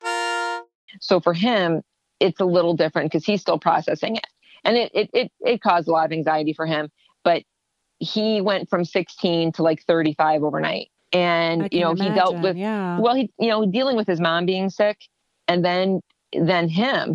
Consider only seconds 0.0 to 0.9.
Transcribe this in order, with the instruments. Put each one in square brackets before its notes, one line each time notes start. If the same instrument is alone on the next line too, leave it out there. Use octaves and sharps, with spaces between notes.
[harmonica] F4 A#4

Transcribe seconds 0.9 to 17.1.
So for him, it's a little different because he's still processing it and it, it it it caused a lot of anxiety for him but he went from 16 to like 35 overnight. And you know, imagine, he dealt with yeah. well, he you know, dealing with his mom being sick and then then him.